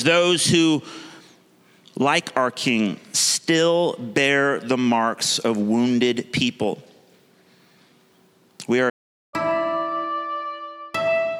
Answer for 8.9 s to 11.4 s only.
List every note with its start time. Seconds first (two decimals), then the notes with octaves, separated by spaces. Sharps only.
9.35 E4 D5
10.94 E5